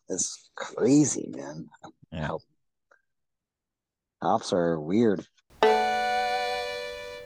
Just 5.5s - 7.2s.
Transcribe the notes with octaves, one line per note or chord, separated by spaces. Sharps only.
A3 B4 D5 F#5